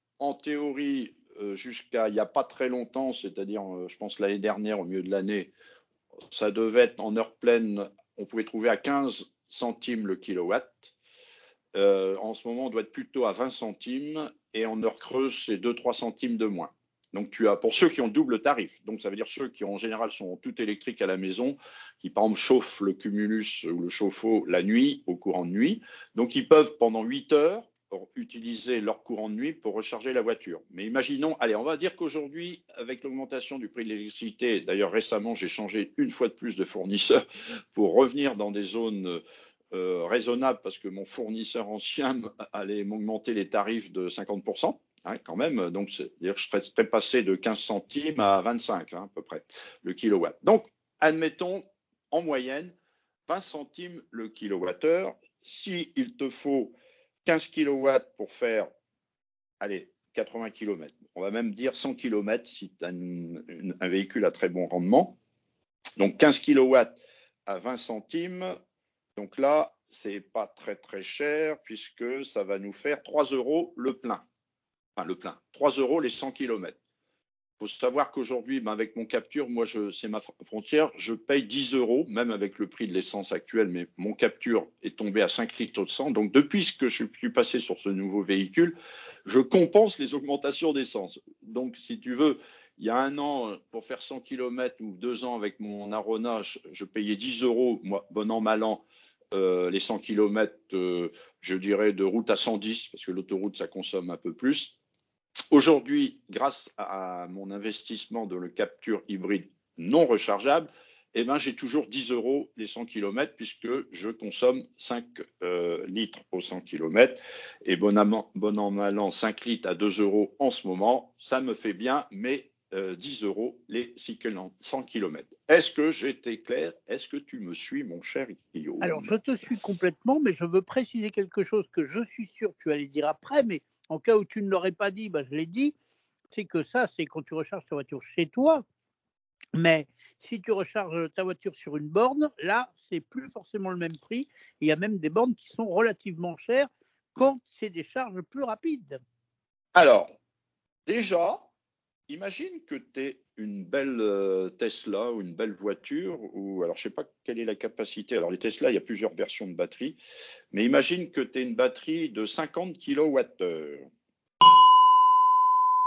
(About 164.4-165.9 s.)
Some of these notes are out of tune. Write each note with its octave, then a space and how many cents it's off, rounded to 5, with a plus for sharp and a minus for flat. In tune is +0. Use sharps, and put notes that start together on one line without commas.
B5 +40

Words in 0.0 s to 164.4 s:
en théorie, euh, jusqu'à il n'y a pas très longtemps, c'est-à-dire, euh, je pense l'année dernière, au milieu de l'année, ça devait être en heure pleine, on pouvait trouver à 15 centimes le kilowatt. Euh, en ce moment, on doit être plutôt à 20 centimes et en heure creuse, c'est 2-3 centimes de moins. Donc, tu as pour ceux qui ont double tarif, donc ça veut dire ceux qui en général sont tout électriques à la maison, qui par exemple chauffent le cumulus ou le chauffe-eau la nuit, au courant de nuit. Donc, ils peuvent pendant 8 heures utiliser leur courant de nuit pour recharger la voiture. Mais imaginons, allez, on va dire qu'aujourd'hui, avec l'augmentation du prix de l'électricité, d'ailleurs récemment, j'ai changé une fois de plus de fournisseur pour revenir dans des zones euh, raisonnable parce que mon fournisseur ancien allait m'augmenter les tarifs de 50%, hein, quand même. Donc, c'est-à-dire que je serais passé de 15 centimes à 25, hein, à peu près, le kilowatt. Donc, admettons, en moyenne, 20 centimes le kilowattheure. S'il il te faut 15 kilowatts pour faire, allez, 80 km, on va même dire 100 km si tu as un véhicule à très bon rendement. Donc, 15 kilowatts à 20 centimes, donc là, c'est pas très très cher puisque ça va nous faire 3 euros le plein. Enfin, le plein. 3 euros les 100 km. Il faut savoir qu'aujourd'hui, ben, avec mon capture, moi, c'est ma frontière, je paye 10 euros, même avec le prix de l'essence actuel, mais mon capture est tombé à 5 litres de sang. Donc, depuis que je suis passé sur ce nouveau véhicule, je compense les augmentations d'essence. Donc, si tu veux, il y a un an, pour faire 100 km ou deux ans avec mon Arona, je, payais 10 euros, moi, bon an, mal an, euh, les 100 km, euh, je dirais, de route à 110, parce que l'autoroute, ça consomme un peu plus. Aujourd'hui, grâce à mon investissement de le capture hybride non rechargeable, eh ben, j'ai toujours 10 euros les 100 km puisque je consomme 5 euh, litres au 100 km. Et bon an, bon an, mal an, 5 litres à 2 euros en ce moment, ça me fait bien mes 10 euros les 100 km. Est-ce que j'étais clair? Est-ce que tu me suis, mon cher Guillaume Alors, je te suis complètement, mais je veux préciser quelque chose que je suis sûr que tu allais dire après, mais en cas où tu ne l'aurais pas dit, bah, je l'ai dit. C'est que ça, c'est quand tu recharges ta voiture chez toi. Mais si tu recharges ta voiture sur une borne, là, c'est plus forcément le même prix. Il y a même des bornes qui sont relativement chères quand c'est des charges plus rapides. Alors, déjà, imagine que tu es une belle euh, Tesla ou une belle voiture, ou alors je sais pas quelle est la capacité. Alors, les Tesla, il y a plusieurs versions de batterie, mais imagine que tu es une batterie de 50 kWh.